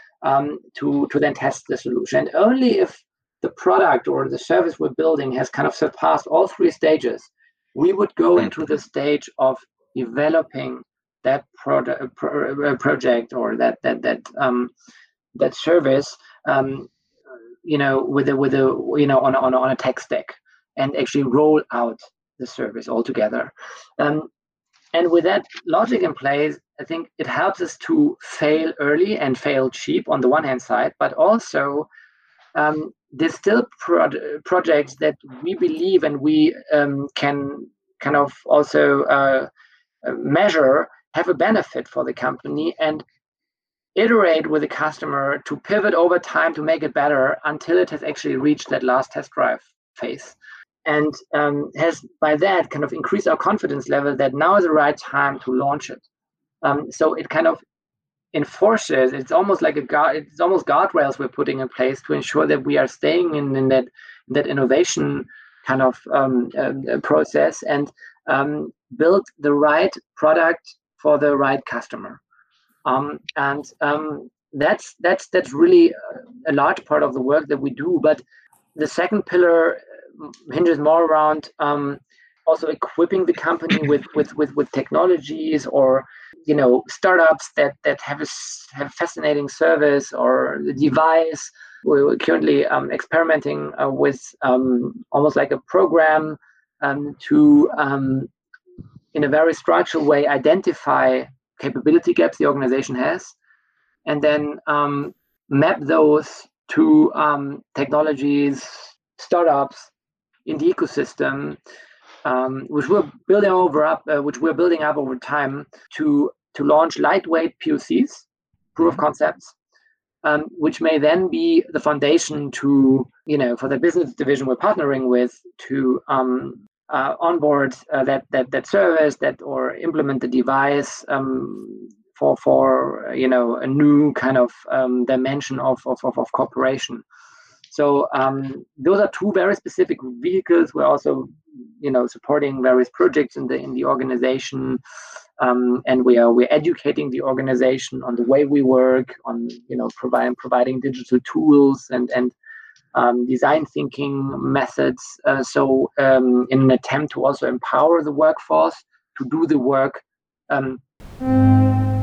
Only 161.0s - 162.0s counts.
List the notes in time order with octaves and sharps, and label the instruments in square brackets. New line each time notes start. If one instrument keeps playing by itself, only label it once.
[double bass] G#2 C4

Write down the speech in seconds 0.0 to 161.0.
um, to, to then test the solution. And only if the product or the service we're building has kind of surpassed all three stages, we would go into the stage of developing that product uh, pro- uh, project or that that that um, that service um, you know with a with a you know on a, on on a tech stack and actually roll out the service altogether um, and with that logic in place i think it helps us to fail early and fail cheap on the one hand side but also um, distill pro- projects that we believe and we um, can kind of also uh, measure have a benefit for the company and iterate with the customer to pivot over time to make it better until it has actually reached that last test drive phase and um, has by that kind of increased our confidence level that now is the right time to launch it. Um, so it kind of enforces it's almost like a guard it's almost guardrails we're putting in place to ensure that we are staying in, in that that innovation kind of um, uh, process and um, build the right product for the right customer. Um, and um, that's that's that's really a large part of the work that we do. But the second pillar hinges more around um, also equipping the company with, with with with technologies or you know startups that that have a have fascinating service or the device. We're currently um, experimenting uh, with um, almost like a program um, to, um, in a very structured way, identify capability gaps the organization has, and then um, map those to um, technologies, startups in the ecosystem um, which we're building over up, uh, which we're building up over time to to launch lightweight POCs, proof of mm-hmm. concepts, um, which may then be the foundation to you know for the business division we're partnering with to um, uh, onboard uh, that that that service that or implement the device um, for for you know a new kind of um, dimension of, of, of, of cooperation. So um, those are two very specific vehicles. We're also, you know, supporting various projects in the in the organization, um, and we are we're educating the organization on the way we work, on you know, providing providing digital tools and and um, design thinking methods. Uh, so um, in an attempt to also empower the workforce to do the work um,